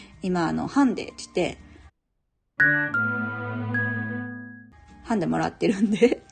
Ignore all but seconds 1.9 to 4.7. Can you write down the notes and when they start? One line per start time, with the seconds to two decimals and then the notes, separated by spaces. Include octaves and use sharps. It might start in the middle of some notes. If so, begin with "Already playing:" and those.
2.60 D3 D4 F#6 G#6 A#6
2.94 A2 B3 F6
3.74 G#6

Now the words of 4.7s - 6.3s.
ハンデもらってるんで